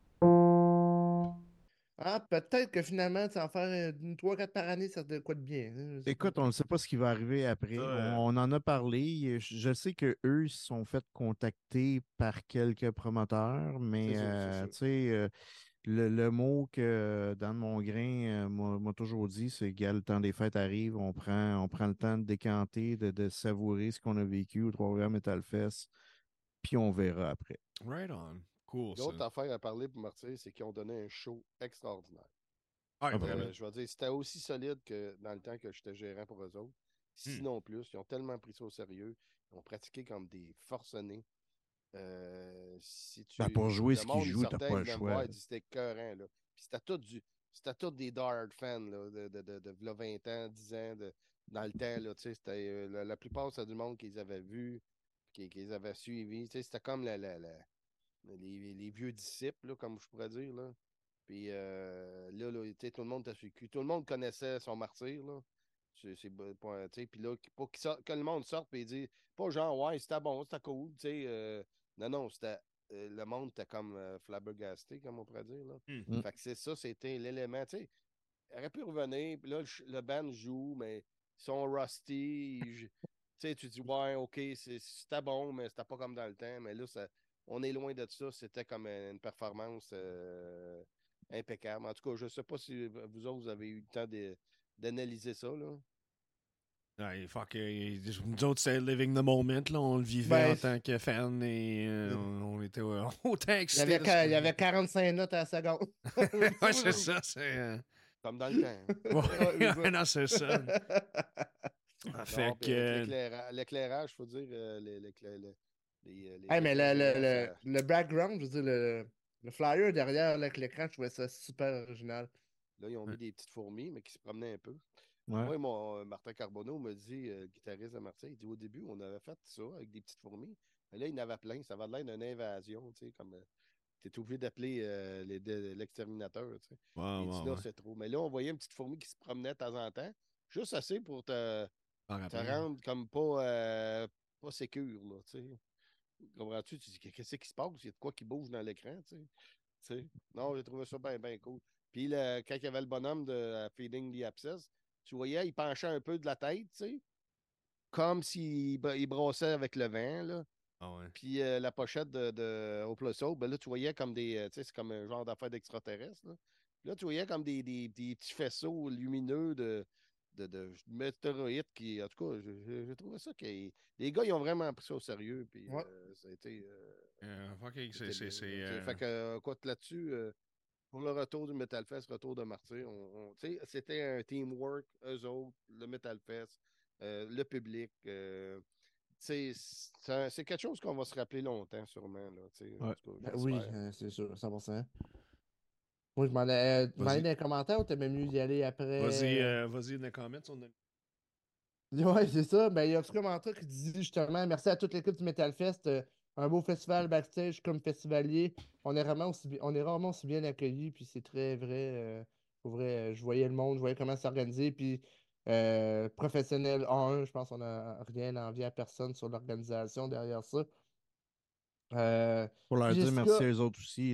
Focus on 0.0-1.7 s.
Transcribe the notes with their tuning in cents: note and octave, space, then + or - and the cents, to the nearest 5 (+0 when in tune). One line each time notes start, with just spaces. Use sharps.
F3 -15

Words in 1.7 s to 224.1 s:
Ah, peut-être que finalement, tu en faire une 3-4 par année, ça te de bien. hein, Écoute, pas. on ne sait pas ce qui va arriver après. Euh, On, on en a parlé. Je, je sais qu'eux se sont fait contacter par quelques promoteurs, mais euh, tu sais, euh, le, le mot que Dan Mongrain euh, m'a m'a toujours dit, c'est que le temps des fêtes arrive, on prend, on prend le temps de décanter, de, de savourer ce qu'on a vécu au Trois-Rivières Metal Fest, puis on verra après. Right on. Cool. L'autre affaire à parler pour Martyr, c'est qu'ils ont donné un show extraordinaire. Ah, vraiment? Euh, je veux dire, c'était aussi solide que dans le temps que j'étais gérant pour eux autres. Sinon plus, ils ont tellement pris ça au sérieux. Ils ont pratiqué comme des forcenés. Euh, si tu, Ben, pour jouer le ce qu'ils jouent, t'as sortait, pas le choix. c'était. Puis c'était tout du. C'était tout des Dard fans là, de, de, de, de v'là 20 ans, 10 ans, de, dans le temps. Là, tu sais, c'était, euh, la, la plupart, c'était du monde qu'ils avaient vu, qu'ils qu'ils avaient suivi. Tu sais, C'était comme la, la- la- les, les vieux disciples, là, comme je pourrais dire. Là. Puis euh, là, tout le monde. Tout le monde connaissait son martyr. Là. C'est, c'est puis là, pour qu'il sorte- que le monde sorte et dise pas genre, ouais, c'était bon, c'était cool. tu sais, euh, non, non, c'était. euh, le monde était comme euh, flabbergasté, comme on pourrait dire. Là. Mm. Fait que c'est ça, c'était l'élément. Tu sais, il aurait pu revenir, puis là, le, band joue, mais ils sont rusty. Tu sais, tu dis, ouais, ok, c'est- c'était bon, mais c'était pas comme dans le temps. Mais là, ça, on est loin de ça. C'était comme une performance euh, impeccable. En tout cas, je sais pas si vous autres, vous avez eu le temps d'analyser ça. Là. Ouais, fuck, euh, nous autres, c'était living the moment, là. On le vivait Ben, en tant que fan et euh, on, on était euh, autant Il excités. ce- il y avait 45 notes à la seconde. ouais, c'est ça, c'est. Comme dans le temps. Ouais, ouais, non, c'est ça. L'éclaira- L'éclairage, il faut dire, le- les, euh, les- Hey, mais le, le, ça- le, le background, je veux dire, le, le flyer derrière là, avec l'écran, je trouvais ça super original. Là, ils ont Ouais. mis des petites fourmis, mais qui se promenaient un peu. Ouais. Moi, mon, euh, Martin Carbonneau me dit, euh, le guitariste de Martin, il dit au début, on avait fait ça avec des petites fourmis. Mais là, il y en avait plein. Ça avait l'air d'une invasion, tu sais, comme. tu es obligé d'appeler euh, l'exterminateur, tu sais. Ouais, il dit ouais, là, ouais. c'est trop. Mais là, on voyait une petite fourmi qui se promenait de temps en temps, juste assez pour te, te après. rendre comme pas, euh, pas sécure, là, tu sais. Comprends-tu? Tu dis, qu'est-ce qui se passe? Il y a de quoi qui bouge dans l'écran, tu sais? Non, j'ai trouvé ça bien, bien cool. Puis le- quand il y avait le bonhomme de euh, Feeding the Abscess, tu voyais, il penchait un peu de la tête, tu sais? Comme s'il il brossait avec le vent, là. Ah ouais. Puis euh, la pochette de, de Oploso, ben là, tu voyais comme des. euh, Tu sais, c'est comme un genre d'affaire d'extraterrestre. Là. Puis là, tu voyais comme des, des, des petits faisceaux lumineux de, de, de météorites qui. En tout cas, j'ai- trouvé ça que les gars, ils ont vraiment pris ça au sérieux. Puis Ouais. euh, ça a été. euh, Euh, fuck, c'était c'est. euh, Fait que, euh, quoi, là-dessus, euh, pour le retour du Metal Fest, retour de Martyr, on, on- tu sais, c'était un teamwork, eux autres, le Metal Fest, euh, le public. euh, c'est quelque chose qu'on va se rappeler longtemps, sûrement. Là, tu sais, en Ouais. tout cas, Ben oui, euh, c'est sûr, 100%. Moi, je m'en allais, euh, dans les commentaires ou t'aimais mieux y aller après? Vas-y, euh, vas-y dans les on a- Ouais, c'est ça. Ben, il y a un petit commentaire qui dit justement merci à toute l'équipe du Metal Fest. euh, un beau festival backstage comme festivalier. On est vraiment aussi, on est rarement aussi bien accueillis. Puis c'est très vrai. euh, pour vrai, euh, je voyais le monde, je voyais comment s'organiser. Puis euh, professionnel A1, je pense qu'on n'a rien à envier à personne sur l'organisation derrière ça. Euh, Pour leur dire merci à eux autres aussi.